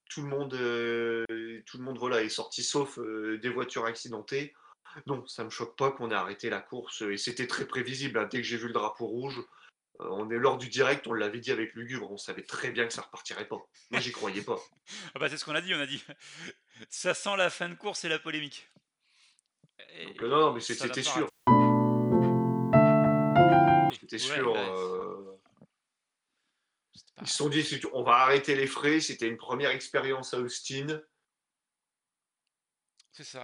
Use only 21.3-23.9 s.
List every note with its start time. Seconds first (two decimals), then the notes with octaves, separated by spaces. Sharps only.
21.47 B2 A3 D4 B5
22.10 C3 F3 A3
22.73 D3 A3 D4 E5
23.04 E5
23.36 D3 F3 C4 E4 F5
23.52 G5
23.67 G5